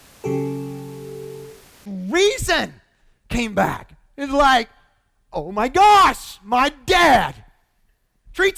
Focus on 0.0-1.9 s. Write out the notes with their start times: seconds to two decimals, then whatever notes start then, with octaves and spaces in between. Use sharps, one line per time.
0.24 C#3 F#3 G4 A4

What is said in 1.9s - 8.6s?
reason came back. It's like, oh my gosh, my dad treats